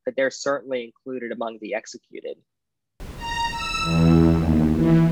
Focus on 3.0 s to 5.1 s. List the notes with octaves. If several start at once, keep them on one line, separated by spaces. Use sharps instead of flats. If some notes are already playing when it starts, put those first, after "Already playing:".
A#5
E6
E2
D#2
E3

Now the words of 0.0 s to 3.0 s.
But they're certainly included among the executed.